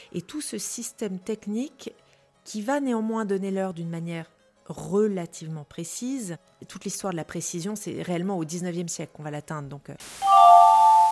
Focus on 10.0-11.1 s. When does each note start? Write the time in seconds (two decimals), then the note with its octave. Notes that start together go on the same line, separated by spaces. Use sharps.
10.22 G5
10.27 D6
10.32 F5
10.37 A5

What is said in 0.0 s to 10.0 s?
Et tout ce système technique qui va néanmoins donner l'heure d'une manière relativement précise. Toute l'histoire de la précision, c'est réellement au 19e siècle qu'on va l'atteindre, donc, euh,